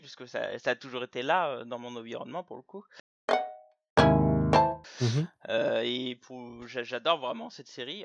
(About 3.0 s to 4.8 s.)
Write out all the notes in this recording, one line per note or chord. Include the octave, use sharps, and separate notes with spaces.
D#5 F5 F#5
D#2 G#2 C3 A#3 C#4 E4
E3 C5 A5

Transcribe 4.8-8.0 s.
Mhm. Euh, et pour, j'adore vraiment cette série.